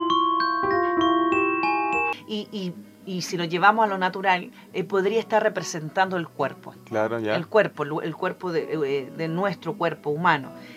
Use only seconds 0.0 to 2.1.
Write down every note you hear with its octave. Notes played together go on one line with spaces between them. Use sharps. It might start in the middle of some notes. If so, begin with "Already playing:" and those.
Already playing: E4 F4 C6
C#6
G6
G4
F4 A#6
E4
F4 C#6
G4 E7
G#5
A#4 E7